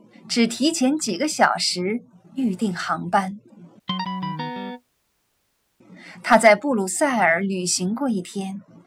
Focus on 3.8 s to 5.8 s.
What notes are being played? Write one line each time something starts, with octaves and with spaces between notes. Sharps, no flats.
F#3 C6
A#5
F#3 B5
D#3 B5
B3 A#5
G3